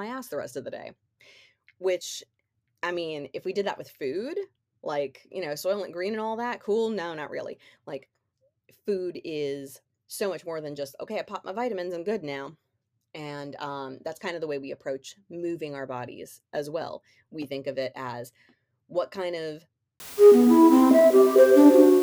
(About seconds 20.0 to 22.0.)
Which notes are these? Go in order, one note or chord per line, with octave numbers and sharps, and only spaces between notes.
G#4
B3
E4
C4
E5
G4
C5
D4
F#4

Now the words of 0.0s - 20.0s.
my ass the rest of the day. Which, I mean, if we did that with food, like, you know, Soylent Green and all that, cool. No, not really. Like, food is so much more than just, okay, I pop my vitamins, I'm good now. And um, that's kind of the way we approach moving our bodies as well. We think of it as what kind of,